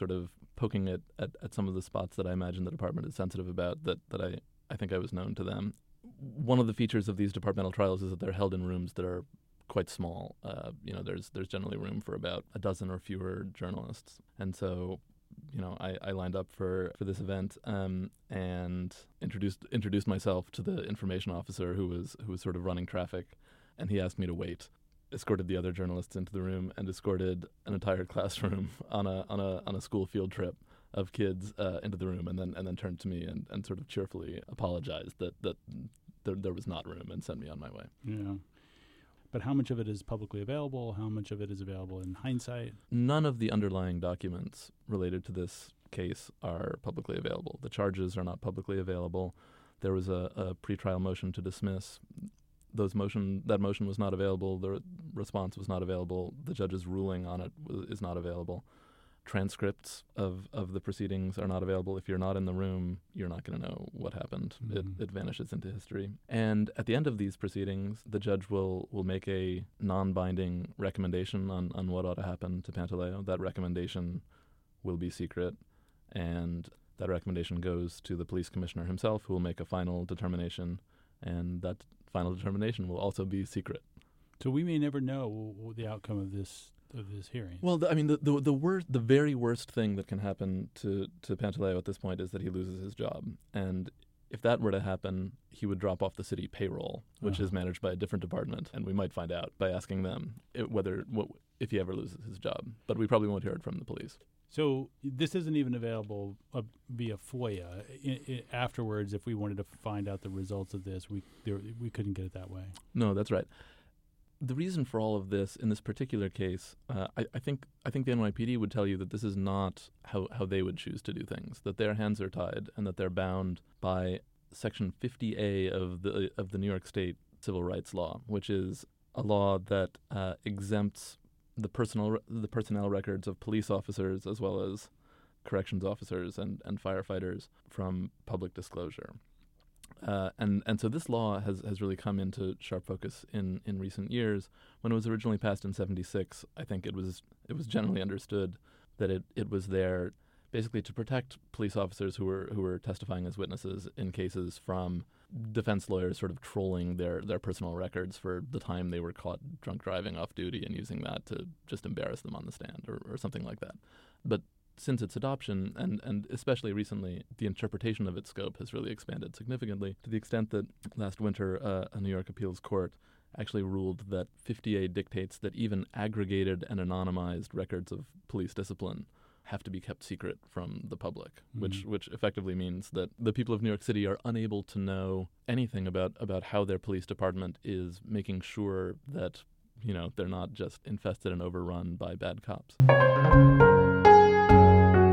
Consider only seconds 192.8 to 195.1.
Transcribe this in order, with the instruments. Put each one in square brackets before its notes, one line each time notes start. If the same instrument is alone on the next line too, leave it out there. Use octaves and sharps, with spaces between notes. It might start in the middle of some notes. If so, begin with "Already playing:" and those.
Already playing: [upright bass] C3
[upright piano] C#5
C5
[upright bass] C#3
D#3
[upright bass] C#3 [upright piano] C5
[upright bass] F#2 [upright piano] A#4
[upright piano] G#4
[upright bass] F#2 [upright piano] G#4
[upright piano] F#4